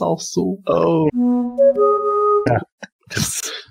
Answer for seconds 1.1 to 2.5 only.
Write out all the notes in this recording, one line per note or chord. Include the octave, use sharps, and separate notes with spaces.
B3
C#5
G#4
G#4